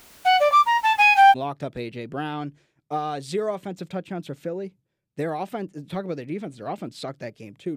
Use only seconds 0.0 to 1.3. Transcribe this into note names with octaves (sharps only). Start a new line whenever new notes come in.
F#5
D5
D6
A#5
A5
G#5
G5